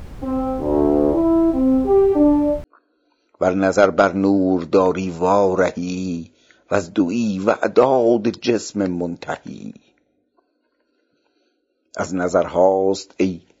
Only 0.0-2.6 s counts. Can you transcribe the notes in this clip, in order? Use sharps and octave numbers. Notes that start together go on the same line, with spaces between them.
C4
D2
E4
C4
G4
D4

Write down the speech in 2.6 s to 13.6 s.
ور نظر بر نور داری وارهی وز دویی و اعداد جسم منتهی. از نظرهاست ای